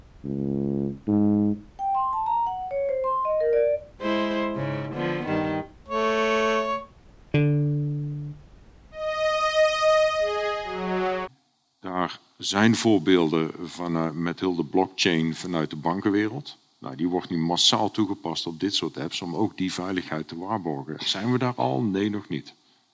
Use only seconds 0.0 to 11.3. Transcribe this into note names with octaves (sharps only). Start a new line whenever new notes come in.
C#2
G#2
G5
C6
A5
A#5
F#5
C#5
C5
C6
D#5
A#4
D5
G#3 E4 C5
G#2 C#3
D3 F3 B3
G2 D#3
A3 C#5
D3
D#5
G#4
F#3